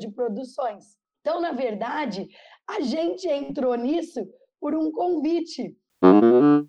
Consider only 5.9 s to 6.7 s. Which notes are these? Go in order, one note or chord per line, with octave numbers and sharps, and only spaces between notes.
F#2
G#2
A#2
B2
D3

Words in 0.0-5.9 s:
de produções. Então, na verdade, a gente entrou nisso por um convite